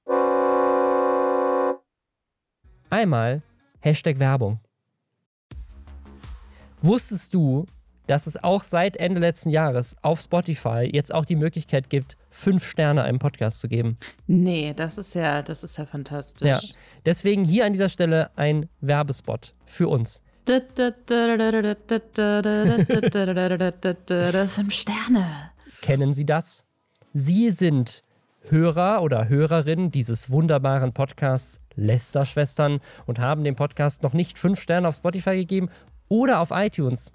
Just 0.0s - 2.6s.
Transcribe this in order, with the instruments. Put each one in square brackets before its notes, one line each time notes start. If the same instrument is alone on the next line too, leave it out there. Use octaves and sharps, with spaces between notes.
[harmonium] C#4 F#4 B4 C5 D5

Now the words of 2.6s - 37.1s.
einmal Hashtag Werbung. Wusstest du, dass es auch seit Ende letzten Jahres auf Spotify jetzt auch die Möglichkeit gibt, fünf Sterne einem Podcast zu geben? Nee, das ist ja, das ist ja fantastisch. Ja, deswegen hier an dieser Stelle ein Werbespot für uns. Fünf Sterne. Kennen Sie das? Sie sind Hörer oder Hörerin dieses wunderbaren Podcasts Lester-Schwestern und haben dem Podcast noch nicht fünf Sterne auf Spotify gegeben oder auf iTunes.